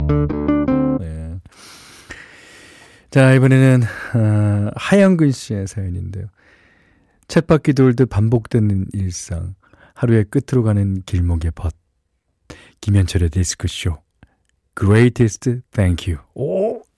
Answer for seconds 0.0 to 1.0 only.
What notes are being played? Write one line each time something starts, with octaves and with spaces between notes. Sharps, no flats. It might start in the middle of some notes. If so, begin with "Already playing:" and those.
Already playing: D2
D3
D2 D3 D#3
D4
D2 D3 C4